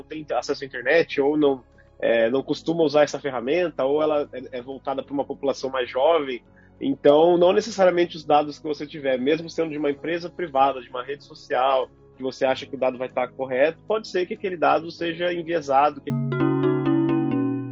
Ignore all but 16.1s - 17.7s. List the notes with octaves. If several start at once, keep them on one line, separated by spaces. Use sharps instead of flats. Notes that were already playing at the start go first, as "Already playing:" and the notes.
Already playing: C#3 A#3
F#4
C#4 E4
D#4 F#4
C#4 E4
C#4 E4
B2 C#4